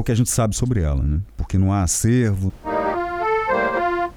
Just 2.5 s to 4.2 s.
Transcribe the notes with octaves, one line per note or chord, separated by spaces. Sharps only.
A2 G3 A#3 D#4
G4
F4
A4
A2 G3 A#3 C5
F4